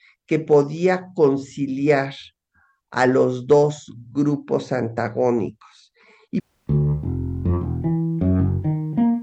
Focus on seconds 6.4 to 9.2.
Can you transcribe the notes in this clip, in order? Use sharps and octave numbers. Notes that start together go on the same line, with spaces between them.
D2
F1
F2
E1
E3
F#2
F#1
D#3
A#3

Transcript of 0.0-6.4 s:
que podía conciliar a los dos grupos antagónicos. Y